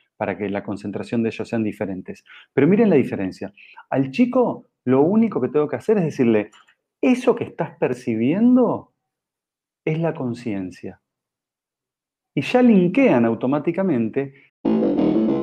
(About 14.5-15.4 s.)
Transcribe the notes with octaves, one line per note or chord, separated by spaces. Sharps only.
A1
G1
D#1
A2
C#2